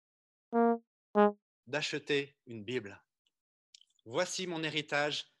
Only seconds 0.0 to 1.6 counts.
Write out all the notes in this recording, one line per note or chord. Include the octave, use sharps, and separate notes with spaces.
A#3
G#3